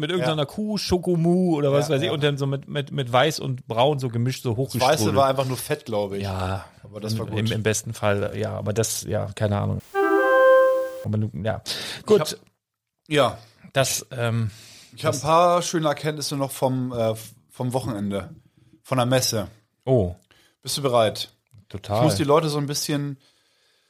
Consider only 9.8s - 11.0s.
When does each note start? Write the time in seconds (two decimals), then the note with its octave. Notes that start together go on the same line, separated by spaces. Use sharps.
9.95 G4
10.02 E4
10.10 G4
10.18 C5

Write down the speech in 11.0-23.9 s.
Aber ja. Gut, Ja, das, ähm, ich habe ein paar schöne Erkenntnisse noch vom, äh, vom Wochenende, von der Messe. oh, Bist du bereit? total. Ich muss die Leute so ein bisschen